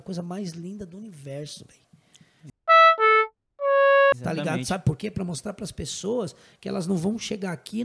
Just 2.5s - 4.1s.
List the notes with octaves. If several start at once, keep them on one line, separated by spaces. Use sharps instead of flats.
E5
A4
C#5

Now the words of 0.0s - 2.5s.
é a coisa mais linda do universo, velho. Tá